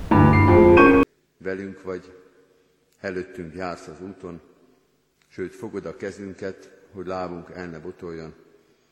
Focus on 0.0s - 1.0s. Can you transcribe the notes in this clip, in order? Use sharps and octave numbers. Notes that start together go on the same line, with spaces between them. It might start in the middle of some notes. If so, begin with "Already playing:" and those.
D2 G2 E3
C7
F2 G#3
C#4 A#4 C#6 G6 D#7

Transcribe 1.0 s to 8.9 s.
velünk vagy, előttünk jársz az úton, sőt fogod a kezünket, hogy lábunk el ne botoljon,